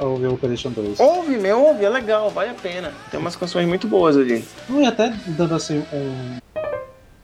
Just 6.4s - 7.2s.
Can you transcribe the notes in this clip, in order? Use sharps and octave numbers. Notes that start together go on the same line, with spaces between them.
D#5
D5
C5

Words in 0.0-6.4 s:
ouvir o Operation 2. Ouve, meu, ouve, é legal, vale a pena. Tem umas canções muito boas ali. E até dando assim um